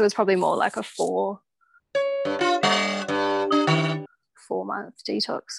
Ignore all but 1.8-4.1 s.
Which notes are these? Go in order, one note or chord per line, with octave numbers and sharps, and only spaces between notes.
C#5
G2
F4
G3
G2
D4
D#3